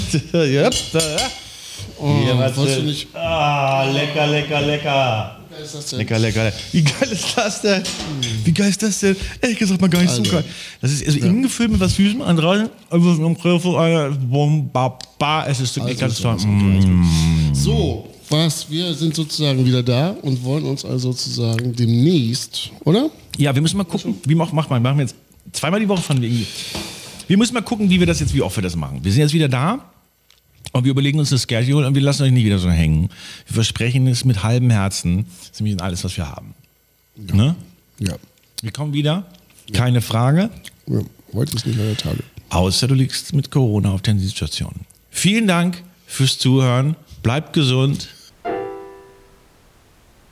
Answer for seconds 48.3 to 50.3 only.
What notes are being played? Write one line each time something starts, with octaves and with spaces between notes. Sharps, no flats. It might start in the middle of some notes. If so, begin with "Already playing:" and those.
E4 G4 A4 B4 F5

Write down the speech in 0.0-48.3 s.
so, yep. so, ja. Oh, Hier, was weißt du nicht. Ah, lecker, lecker, lecker. Wie geil ist das denn? Lecker, lecker, lecker. Wie geil ist das denn? Wie geil ist das denn? Ehrlich gesagt, mal gar nicht Alter. so geil. Das ist also ja. ingefüllt mit was Süßem, an draußen, es ist ganz toll. So, was? Wir sind sozusagen wieder da und wollen uns also sozusagen demnächst, oder? Ja, wir müssen mal gucken, wie macht mach mal, machen wir jetzt zweimal die Woche von irgendwie. Wir müssen mal gucken, wie wir das jetzt, wie oft wir das machen. Wir sind jetzt wieder da und wir überlegen uns das Schedule und wir lassen euch nicht wieder so hängen. Wir versprechen es mit halbem Herzen, das ist nämlich alles, was wir haben. Ne? Ja. Wir kommen wieder, keine Frage, ja. Heute ist nicht mehr der Tage. außer du liegst mit Corona auf der Intensivstation. Vielen Dank fürs Zuhören, bleibt gesund